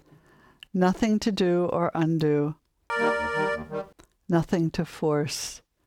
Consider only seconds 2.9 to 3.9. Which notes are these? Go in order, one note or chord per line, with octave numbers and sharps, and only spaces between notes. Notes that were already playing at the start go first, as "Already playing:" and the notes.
Already playing: A#4 D5
D#3 G3 A#3
D#2
D#3 G3
D#2
D#3 G3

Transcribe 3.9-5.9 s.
nothing to force,